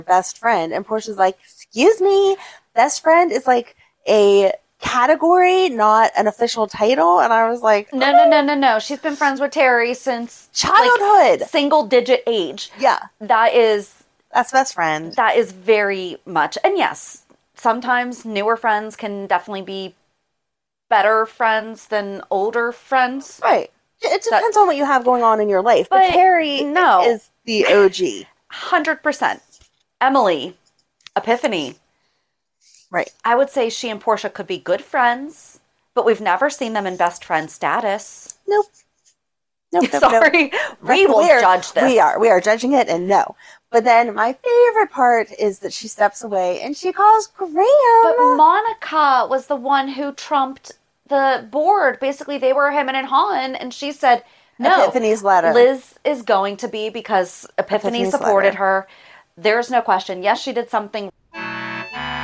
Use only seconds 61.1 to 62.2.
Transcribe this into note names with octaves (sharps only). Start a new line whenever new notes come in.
B2 F#3 A3 E4 A5
D2 D3 B3 B5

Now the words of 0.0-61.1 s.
best friend? And Portia's like, "Excuse me, best friend is like a." category not an official title and i was like No, no, no, no, no. She's been friends with Terri since Childhood. like, single digit age. yeah That is that's best friend that is very much. And yes, sometimes newer friends can definitely be better friends than older friends. Right. It depends on what you have going on in your life. But, But Terri no. is the OG. 100%. Emily, Epiphany. Right. I would say she and Portia could be good friends, but we've never seen them in best friend status. Nope. Nope. nope, Sorry. nope. We will are- judge this. We are. We are judging it and no. But then my favorite part is that she steps away and she calls Gram. But Monica was the one who trumped the board. Basically, they were him and Han, and she said, "No, Epiphany's letter. Liz is going to be because Epiphany Epiphany's supported letter. her. There's no question. Yes, she did something